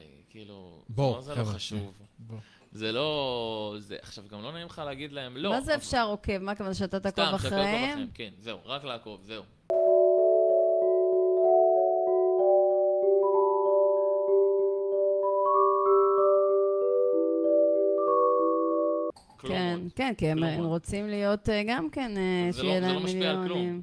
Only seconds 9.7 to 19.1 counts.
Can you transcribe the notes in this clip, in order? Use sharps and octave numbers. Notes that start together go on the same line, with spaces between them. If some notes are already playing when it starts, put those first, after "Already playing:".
Already playing: F#4 A4 C#5 D5 E5
F#4 D5
A4 E5
C#5 E5
F#4
F#4
E5
A4 F#5
C#5
F#4
D5 G5
D5
G4
B5
G4 A5
D5
D5
G4
G4
D5
D5 B5
C#6
G4 D6
G4 E6
D5 D6
G4
B4
E4
D5
G4
D6
B4 C#6
E4
D5